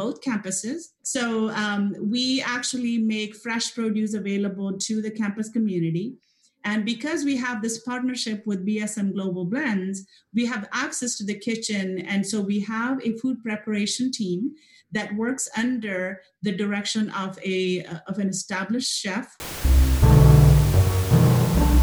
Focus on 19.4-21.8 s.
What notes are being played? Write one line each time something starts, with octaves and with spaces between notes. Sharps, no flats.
C2
B1 G#2 B2 D3
F#2
B2 D#3 F3
B1 F3 D4